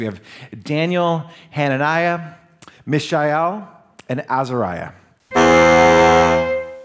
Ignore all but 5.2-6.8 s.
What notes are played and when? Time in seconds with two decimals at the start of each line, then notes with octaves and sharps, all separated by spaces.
5.35 E2 C5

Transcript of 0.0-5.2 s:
We have Daniel, Hananiah, Mishael, and Azariah.